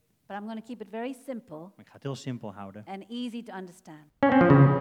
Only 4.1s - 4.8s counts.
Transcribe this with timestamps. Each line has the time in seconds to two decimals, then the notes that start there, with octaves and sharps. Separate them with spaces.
4.23 C#4
4.32 C4
4.41 F3
4.50 C#3